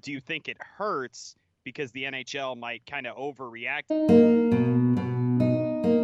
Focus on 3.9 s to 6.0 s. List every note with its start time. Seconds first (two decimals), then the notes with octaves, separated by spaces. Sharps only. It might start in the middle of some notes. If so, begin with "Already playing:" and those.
Already playing: D#4
4.09 A#3
4.52 B2
4.97 B2
5.40 D#4
5.84 A#3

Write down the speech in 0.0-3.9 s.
do you think it hurts because the NHL might kind of overreact